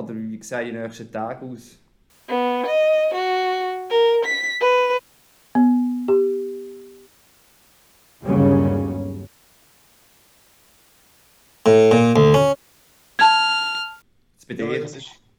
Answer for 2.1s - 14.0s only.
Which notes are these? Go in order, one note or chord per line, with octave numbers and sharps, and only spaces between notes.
B3
D#5
F#4
A#4
B6
B4
B3
G4
G1 D#2 C#3 F#3 G3 C#4
A2
A#2
D2
C#4
A5 F6 G#6